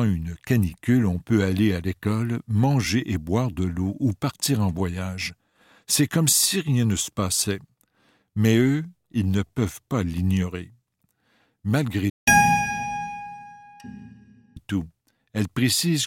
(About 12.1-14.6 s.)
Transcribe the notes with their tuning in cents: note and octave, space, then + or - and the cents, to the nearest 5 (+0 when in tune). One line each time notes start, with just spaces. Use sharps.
G#5 -20